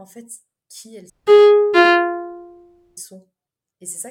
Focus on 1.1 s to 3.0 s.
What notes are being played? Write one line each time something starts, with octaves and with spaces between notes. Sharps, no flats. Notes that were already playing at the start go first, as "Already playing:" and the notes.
G#4
F4